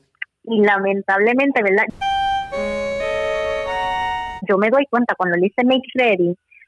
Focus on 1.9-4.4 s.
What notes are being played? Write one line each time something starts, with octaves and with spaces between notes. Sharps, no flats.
G5
G#3 C#5
A4 D#5
F#5 A#5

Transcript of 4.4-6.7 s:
Yo me doy cuenta cuando le hice make ready,